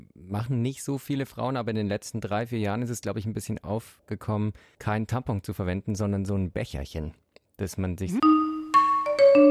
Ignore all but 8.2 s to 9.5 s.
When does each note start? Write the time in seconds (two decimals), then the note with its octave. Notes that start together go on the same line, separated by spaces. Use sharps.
8.23 D#4
8.74 C#6
9.06 D5
9.19 C#5
9.35 D4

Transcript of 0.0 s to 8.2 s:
machen nicht so viele Frauen, aber in den letzten drei, vier Jahren ist es, glaube ich, ein bisschen aufgekommen, kein Tampon zu verwenden, sondern so ein Becherchen, dass man sich mhm.